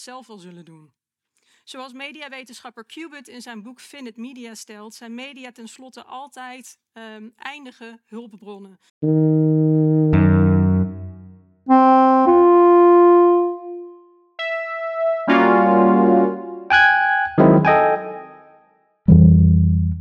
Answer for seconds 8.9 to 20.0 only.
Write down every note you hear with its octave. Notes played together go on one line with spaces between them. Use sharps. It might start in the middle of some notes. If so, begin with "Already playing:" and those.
D#3
F#2
C4
F4
E5
G3 A#3 C#4 F4 F#4
G5 G#5 F#6 G#6
D#3 F#3 G#3 C4 E4
A4 D#5 G5 G#5
F2 E3 G3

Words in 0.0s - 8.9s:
zelf wel zullen doen. Zoals mediawetenschapper Cubitt in zijn boek Finite Media stelt, zijn media tenslotte altijd um, eindige hulpbronnen